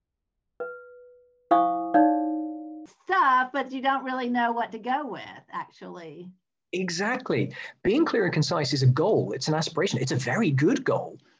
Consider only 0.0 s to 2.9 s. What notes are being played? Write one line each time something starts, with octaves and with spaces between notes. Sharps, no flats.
B4
E4 C5 F5 G#5 C#6 D#6
D#4 C#5 D5 F5